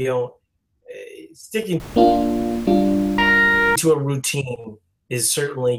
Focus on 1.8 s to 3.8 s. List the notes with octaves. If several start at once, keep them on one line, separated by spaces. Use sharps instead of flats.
A#3 D4 F4
G3 D4 F4
A#4